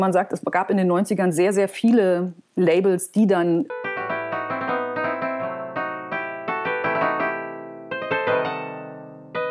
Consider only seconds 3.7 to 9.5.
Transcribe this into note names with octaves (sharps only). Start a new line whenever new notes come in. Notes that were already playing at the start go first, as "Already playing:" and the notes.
Already playing: A4 B4
G4
A2 G3 F#4
E4 G4
D#4 F#4
C4 E4
C4
B3 D#4
D#4
C4 E4
C4 E4
C3 F#3 A3
D#4 F#4
E4 G4
F#4 A4
G4 B4
C3 E3 A3 E4 G4
E4
D#4 F#4
E4 G4
C5
D#5
A4 C5
C3 D#3 G3 B4 D#5
F#5 A5
B4 D#5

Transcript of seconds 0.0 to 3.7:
man sagt, es gab in den 90ern sehr, sehr viele Labels, die dann